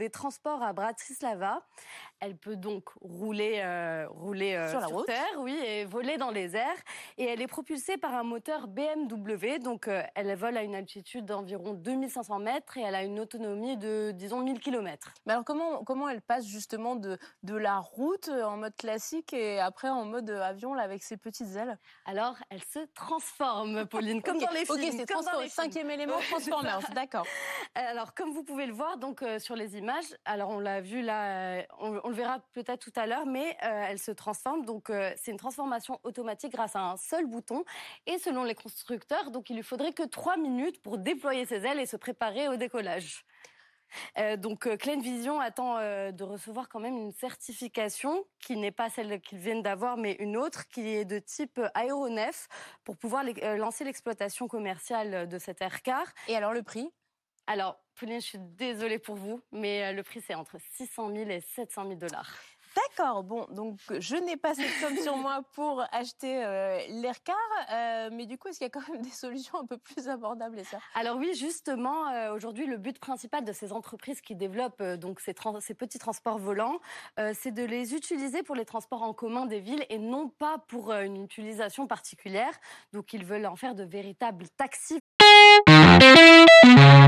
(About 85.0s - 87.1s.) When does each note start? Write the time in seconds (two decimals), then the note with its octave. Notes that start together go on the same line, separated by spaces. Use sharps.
85.21 G#4
85.68 D#3
85.83 F2
86.01 C4
86.16 E4
86.48 E5
86.63 B3
86.77 C#3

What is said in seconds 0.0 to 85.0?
des transports à Bratislava. Elle peut donc rouler, euh, rouler euh, sur, la sur route. terre, oui, et voler dans les airs. Et elle est propulsée par un moteur BMW. Donc, euh, elle vole à une altitude d'environ 2500 mètres et elle a une autonomie de, disons, 1000 km. Mais alors, comment, comment elle passe justement de, de la route en mode classique et après en mode avion là, avec ses petites ailes? Alors, elle se transforme, Pauline, comme okay. dans les films. Ok, c'est cinquième élément Transformers, d'accord. Alors, alors, comme vous pouvez le voir donc euh, sur les images, alors on l'a vu là, euh, on, le verra peut-être tout à l'heure, mais euh, elle se transforme. Donc, c'est une transformation automatique grâce à un seul bouton. Et selon les constructeurs, donc il lui faudrait que trois minutes pour déployer ses ailes et se préparer au décollage. Euh, donc Klein Vision attend de recevoir quand même une certification qui n'est pas celle qu'ils viennent d'avoir, mais une autre qui est de type aéronef pour pouvoir lancer l'exploitation commerciale de cet aircar. Et alors le prix? Alors, Pauline, je suis désolée pour vous, mais le prix, c'est entre 600 000 et 700 000 dollars. D'accord, bon, donc je n'ai pas cette somme sur moi pour acheter euh, l'AirCar, euh, mais du coup, est-ce qu'il y a quand même des solutions un peu plus abordables et ça Alors oui, justement, euh, aujourd'hui, le but principal de ces entreprises qui développent euh, donc ces, petits transports volants, c'est de les utiliser pour les transports en commun des villes et non pas pour une utilisation particulière. Donc ils veulent en faire de véritables taxis